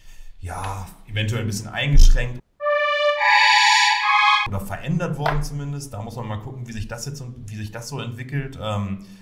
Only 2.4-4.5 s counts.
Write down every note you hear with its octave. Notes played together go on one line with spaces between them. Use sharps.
D5
G#5 A5 B5 A#6 C#7 D7
G#5 C6 C#6 D#6